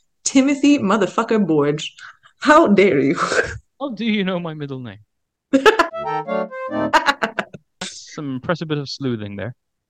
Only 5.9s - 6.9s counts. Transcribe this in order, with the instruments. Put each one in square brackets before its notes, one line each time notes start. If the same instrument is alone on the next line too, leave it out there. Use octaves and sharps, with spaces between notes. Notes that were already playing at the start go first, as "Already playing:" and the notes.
[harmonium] D2 E5
D#3 A4 G5 A#5
F#3 A3 D4 C#5 F5
C5
D#2 A#2 A3 C4 D#4 D5